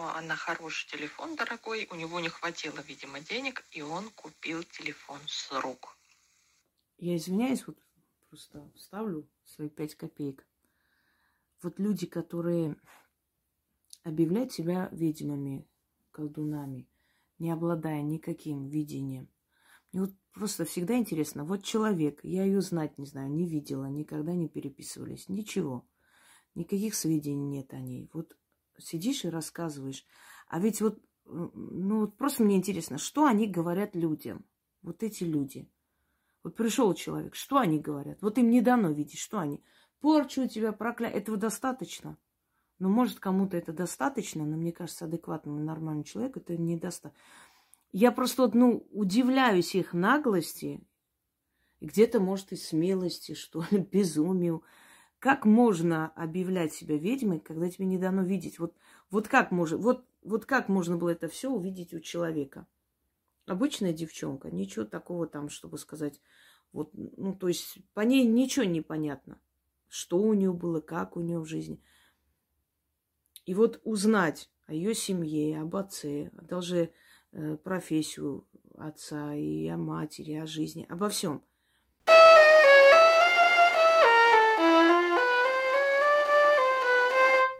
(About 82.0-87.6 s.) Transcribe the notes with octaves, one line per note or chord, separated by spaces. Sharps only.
E5
D#5
C#5
E5
F5
E5
A#4
A4
E4
F4
B4
C5
C#5
D5
D5
C5
B4
C5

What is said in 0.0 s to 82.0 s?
а на хороший телефон дорогой у него не хватило, видимо, денег, и он купил телефон с рук. Я извиняюсь, вот просто ставлю свои пять копеек. Вот люди, которые объявляют себя ведьмами, колдунами, не обладая никаким видением. Мне вот Просто всегда интересно. Вот человек, я ее знать не знаю, не видела, никогда не переписывались, ничего. Никаких сведений нет о ней. Вот сидишь и рассказываешь. А ведь вот, ну вот просто мне интересно, что они говорят людям? Вот эти люди. Вот пришел человек, что они говорят? Вот им не дано видеть, что они? Порчу тебя, прокля... Этого достаточно. Ну, может, кому-то это достаточно, но мне кажется, адекватному, нормальному человеку это недостаточно. Я просто вот, ну, удивляюсь их наглости, где-то, может, и смелости, что ли, безумию. Как можно объявлять себя ведьмой, когда тебе не дано видеть? Вот, вот, как, можно, вот, вот как можно было это все увидеть у человека? Обычная девчонка, ничего такого там, чтобы сказать, вот, ну, то есть по ней ничего не понятно, что у нее было, как у нее в жизни. И вот узнать о ее семье, об отце, даже профессию отца и о матери, о жизни, обо всем.